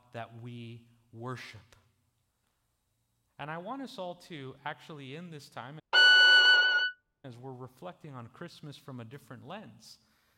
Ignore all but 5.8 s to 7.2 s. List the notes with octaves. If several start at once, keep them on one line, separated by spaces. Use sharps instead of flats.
F#6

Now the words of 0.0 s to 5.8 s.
that we worship. And I want us all to actually, in this time,